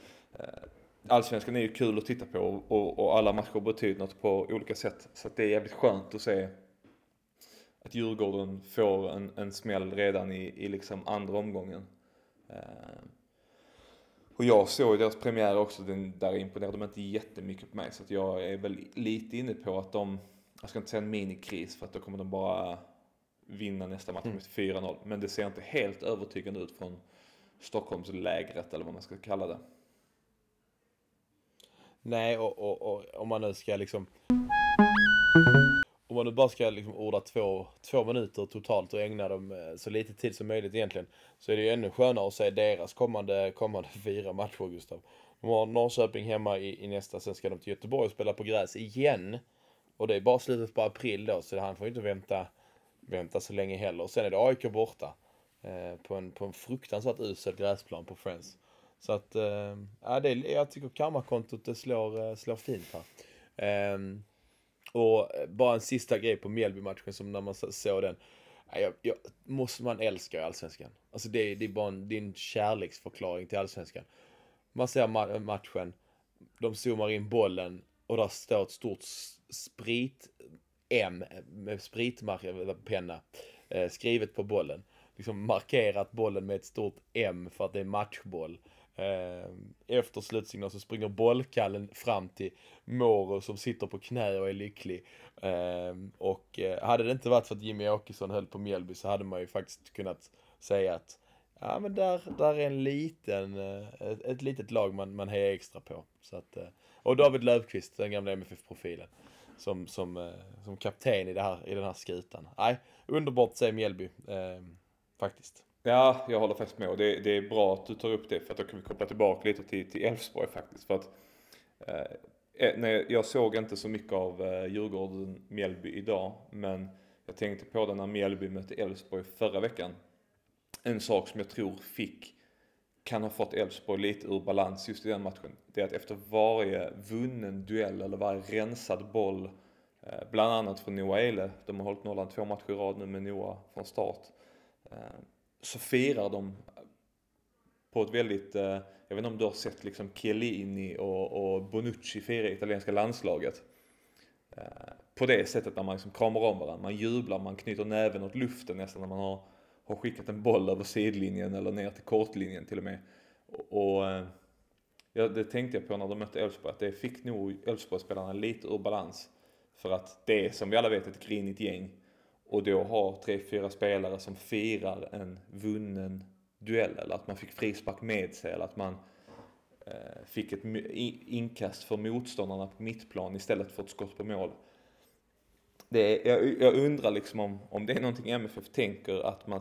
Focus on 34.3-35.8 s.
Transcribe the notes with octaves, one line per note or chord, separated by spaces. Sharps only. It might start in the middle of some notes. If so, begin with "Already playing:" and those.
Already playing: B3
G#5
G#3 G#5
G#6
F#6
E3
B2
C#3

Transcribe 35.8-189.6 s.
om man nu bara ska liksom orda två, två minuter totalt och ägna dem eh, så lite tid som möjligt egentligen. Så är det ju ännu skönare att se deras kommande, kommande fyra matcher Gustav. De har Norrköping hemma i, i nästa, sen ska de till Göteborg och spela på gräs igen. Och det är bara slutet på april då, så han får ju inte vänta, vänta så länge heller. Och sen är det AIK borta. Eh, på, en, på en fruktansvärt usel gräsplan på Friends. Så att, eh, det, jag tycker karmakontot det slår, eh, slår fint här. Eh, och bara en sista grej på Mjällby-matchen som när man såg den. Jag, jag, måste man älska i Allsvenskan. Alltså det, det är bara en, det är en kärleksförklaring till Allsvenskan. Man ser ma matchen, de zoomar in bollen och där står ett stort sprit M med spritpenna eh, skrivet på bollen. Liksom markerat bollen med ett stort M för att det är matchboll. Eh, efter slutsignal så springer bollkallen fram till Moro som sitter på knä och är lycklig. Eh, och eh, hade det inte varit för att Jimmy Åkesson höll på Mjällby så hade man ju faktiskt kunnat säga att ja men där, där är en liten, eh, ett, ett litet lag man, man hejar extra på. Så att, eh, och David Löfqvist, den gamla MFF-profilen. Som, som, eh, som kapten i, det här, i den här skutan. Nej, underbart att se Mjällby. Eh, faktiskt. Ja, jag håller faktiskt med. Och det, det, är bra att du tar upp det för att då kan vi koppla tillbaka lite till, till Elfsborg faktiskt. För att, eh, nej, jag såg inte så mycket av eh, Djurgården-Mjällby idag. Men jag tänkte på det när Mjällby mötte Elfsborg förra veckan. En sak som jag tror fick, kan ha fått Elfsborg lite ur balans just i den matchen. Det är att efter varje vunnen duell eller varje rensad boll, eh, bland annat från Noah Ehle, de har hållit nollan två matcher i rad nu med Noah från start eh, så firar de på ett väldigt, eh, jag vet inte om du har sett liksom Chiellini och, och Bonucci fira i italienska landslaget. På det sättet när man liksom kramar om varandra, man jublar, man knyter näven åt luften nästan när man har, har skickat en boll över sidlinjen eller ner till kortlinjen till och med. Och, och eh, ja, det tänkte jag på när de mötte Elfsborg, att det fick nog Elfsborgsspelarna lite ur balans. För att det är som vi alla vet ett grinigt gäng och då ha tre, fyra spelare som firar en vunnen duell eller att man fick frispark med sig eller att man eh, fick ett inkast för motståndarna på mittplan istället för ett skott på mål. Det är, jag, jag undrar liksom om, om det är någonting MFF tänker att man